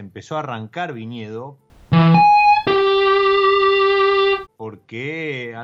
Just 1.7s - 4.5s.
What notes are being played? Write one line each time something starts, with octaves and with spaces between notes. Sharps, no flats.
E3
G#5
G4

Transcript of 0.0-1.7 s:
empezó a arrancar viñedo